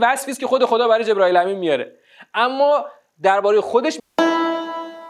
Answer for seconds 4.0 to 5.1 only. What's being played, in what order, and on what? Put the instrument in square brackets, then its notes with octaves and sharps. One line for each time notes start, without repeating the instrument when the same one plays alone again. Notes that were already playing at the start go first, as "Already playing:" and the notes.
[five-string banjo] E4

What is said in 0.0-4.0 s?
وصفی است که خود خدا برای جبرائیل امین میاره. اما درباره خودش